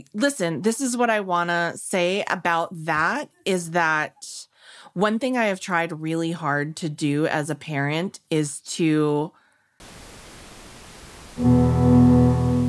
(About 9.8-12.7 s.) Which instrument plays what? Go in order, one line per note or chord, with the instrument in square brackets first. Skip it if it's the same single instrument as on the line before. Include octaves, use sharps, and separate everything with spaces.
[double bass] E2 B2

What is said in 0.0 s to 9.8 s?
listen, this is what I want to say about that is that one thing I have tried really hard to do as a parent is to